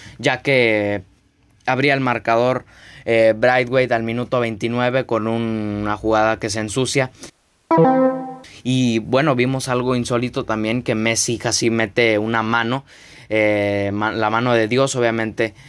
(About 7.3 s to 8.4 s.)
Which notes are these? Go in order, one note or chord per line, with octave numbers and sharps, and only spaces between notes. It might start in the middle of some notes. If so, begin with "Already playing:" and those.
E4
E3
C4